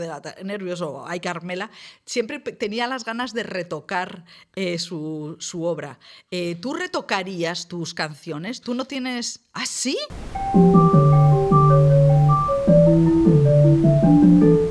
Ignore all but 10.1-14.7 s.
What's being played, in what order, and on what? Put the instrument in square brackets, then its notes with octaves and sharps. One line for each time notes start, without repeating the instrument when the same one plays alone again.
[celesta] G5
[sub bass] F3 [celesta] G4
[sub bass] E3 [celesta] D6
[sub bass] D3 [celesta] C#5
[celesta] G5
G4
[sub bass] D3 [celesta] D6
[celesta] C#5
C#5
G5
D6
C#5
[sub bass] E3 [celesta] D5
[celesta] E4
E4
[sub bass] E3 [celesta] A4
[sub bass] D3
C#3
[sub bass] D3 [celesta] D5
[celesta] E4
[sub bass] D3 [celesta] E5
[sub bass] E3 [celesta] D4
[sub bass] F3 [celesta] D4
[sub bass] E3 [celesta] A4